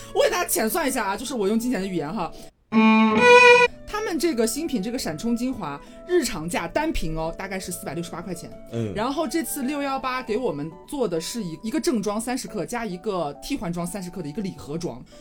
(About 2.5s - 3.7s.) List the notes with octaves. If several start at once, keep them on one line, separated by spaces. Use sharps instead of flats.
A3
B4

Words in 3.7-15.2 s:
他们这个新品这个闪充精华日常价单瓶哦，大概是四百六十八块钱。嗯，然后这次六幺八给我们做的是一一个正装三十克加一个替换装三十克的一个礼盒装，